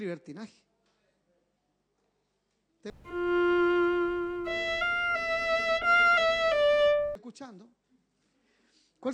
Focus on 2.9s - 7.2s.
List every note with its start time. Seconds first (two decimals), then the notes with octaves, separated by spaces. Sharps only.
3.10 F4
4.47 E5
4.81 F5
5.15 E5
5.84 F5
6.18 E5
6.52 D5